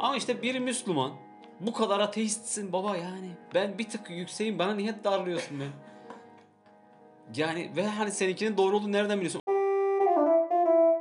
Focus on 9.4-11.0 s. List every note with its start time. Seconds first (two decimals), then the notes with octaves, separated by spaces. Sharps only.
9.47 G4
10.00 G4
10.07 F4
10.16 D4
10.26 E4
10.51 F4
10.65 E4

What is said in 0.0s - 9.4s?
Ama işte bir Müslüman bu kadar ateistsin baba yani. Ben bir tık yükseğim bana niye darlıyorsun ben? Yani ve hani seninkinin doğru olduğunu nereden biliyorsun?